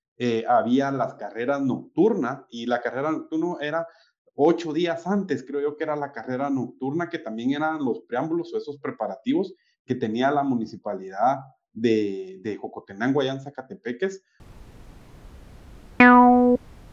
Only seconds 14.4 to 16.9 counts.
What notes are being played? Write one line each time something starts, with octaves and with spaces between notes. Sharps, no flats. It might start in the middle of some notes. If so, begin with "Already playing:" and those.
B3